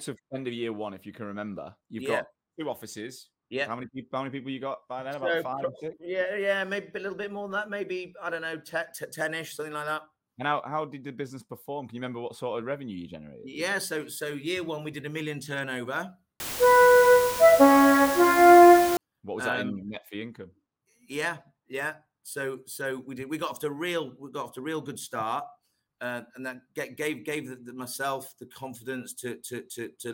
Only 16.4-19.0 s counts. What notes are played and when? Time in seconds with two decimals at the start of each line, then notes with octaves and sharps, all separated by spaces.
16.59 B4
17.39 E5
17.58 C#4
18.16 F4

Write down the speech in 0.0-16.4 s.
to end of year one if you can remember. You've got two offices. Yeah. How many people? How many people you got by then? About So, five, six. Yeah, yeah, maybe a little bit more than that. Maybe I don't know, te- te- ten-ish, something like that. And how, how did the business perform? Can you remember what sort of revenue you generated? Yeah. So so year one we did a million turnover.